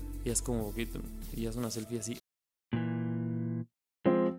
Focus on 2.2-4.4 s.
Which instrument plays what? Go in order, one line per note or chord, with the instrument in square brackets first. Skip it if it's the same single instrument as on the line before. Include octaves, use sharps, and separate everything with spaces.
[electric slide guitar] A#2 D#3 E3
[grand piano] F3 C4 [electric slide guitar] G#3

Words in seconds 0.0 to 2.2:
Y es como poquito, y es una selfie así.